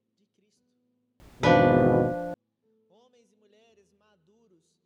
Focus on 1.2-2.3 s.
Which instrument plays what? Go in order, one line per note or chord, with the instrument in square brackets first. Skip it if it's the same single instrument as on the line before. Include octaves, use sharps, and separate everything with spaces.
[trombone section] G#1 E2 B2 [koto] F3 D4 B4